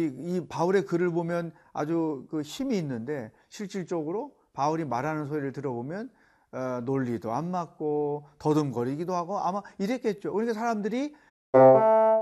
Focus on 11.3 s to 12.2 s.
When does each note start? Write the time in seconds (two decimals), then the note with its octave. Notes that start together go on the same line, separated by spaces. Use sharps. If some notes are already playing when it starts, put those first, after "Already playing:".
11.54 C3
11.74 A3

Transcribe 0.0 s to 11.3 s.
이 바울의 글을 보면 아주 그 힘이 있는데 실질적으로 바울이 말하는 소리를 들어보면 어, 논리도 안 맞고 더듬거리기도 하고 아마 이랬겠죠. 그러니까 사람들이